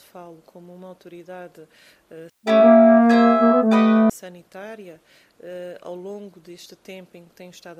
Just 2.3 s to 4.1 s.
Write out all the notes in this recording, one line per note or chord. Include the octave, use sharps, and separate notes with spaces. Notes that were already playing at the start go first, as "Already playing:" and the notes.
A3 C#4 E4 G4
A#3
G4 C5 E5 G#5
A#3
B3
A3
G4 B4 D#5 F#5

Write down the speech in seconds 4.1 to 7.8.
sanitária, uh, ao longo deste tempo em que tenho estado